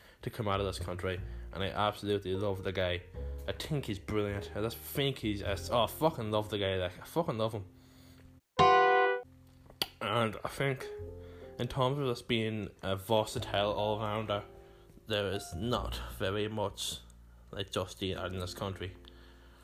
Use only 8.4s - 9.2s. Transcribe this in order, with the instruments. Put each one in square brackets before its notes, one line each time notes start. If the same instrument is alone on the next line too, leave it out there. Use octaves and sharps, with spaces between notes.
[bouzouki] F4 [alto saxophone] G4 [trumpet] B4 [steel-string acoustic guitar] F#5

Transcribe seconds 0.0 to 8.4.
to come out of this country, and I absolutely love the guy. I think he's brilliant. I just think he's oh I fucking love the guy, like I fucking love him.